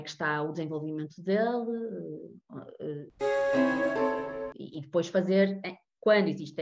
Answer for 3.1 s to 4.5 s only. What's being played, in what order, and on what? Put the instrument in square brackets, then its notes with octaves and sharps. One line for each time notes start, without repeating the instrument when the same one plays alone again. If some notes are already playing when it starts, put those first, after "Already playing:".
[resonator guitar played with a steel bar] G#4 [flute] C#5
[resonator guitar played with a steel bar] D#3 C4 E4
C4 A4